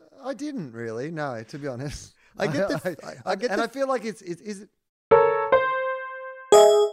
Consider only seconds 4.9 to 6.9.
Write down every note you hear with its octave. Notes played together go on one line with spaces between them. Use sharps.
A4 A#4 C#5
C5
G#4 D#5 E5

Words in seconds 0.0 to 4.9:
I didn't really. No, to be honest. I get the- I get and the- I feel like it's it, is it